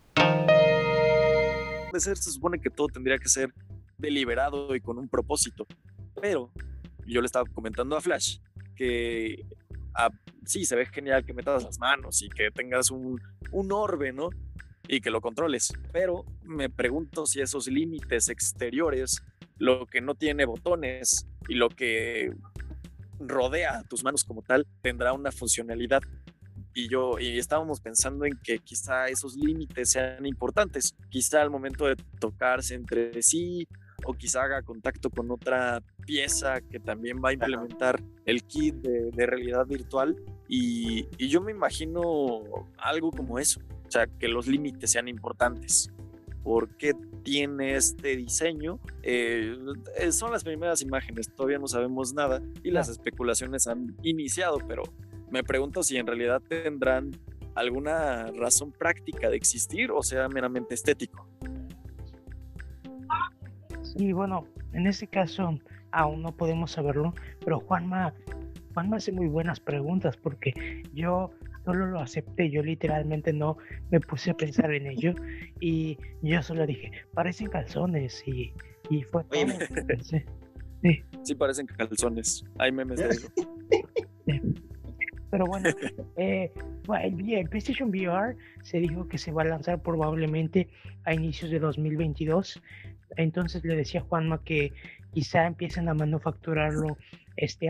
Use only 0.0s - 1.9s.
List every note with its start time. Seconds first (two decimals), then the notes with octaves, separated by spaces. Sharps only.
0.17 D#3 F3
0.48 C2 A#4 D#5 C7